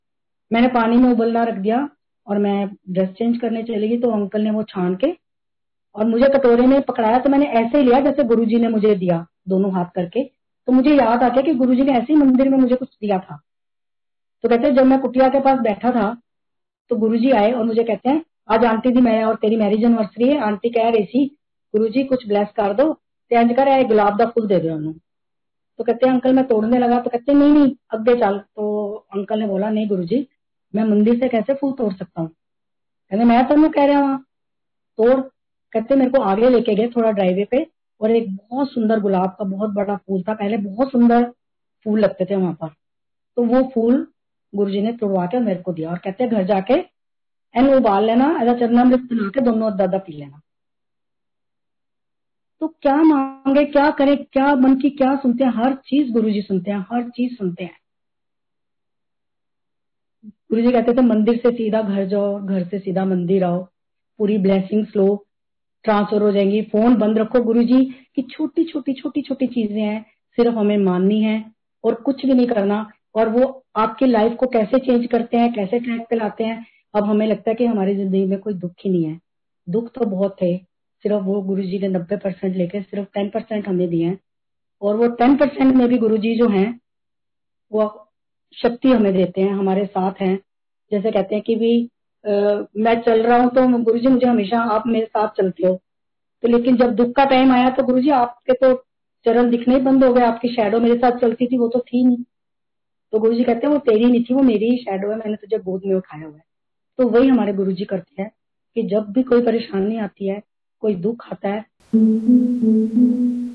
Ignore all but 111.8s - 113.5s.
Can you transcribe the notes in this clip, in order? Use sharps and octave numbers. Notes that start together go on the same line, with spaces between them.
A3
B3
A3
B3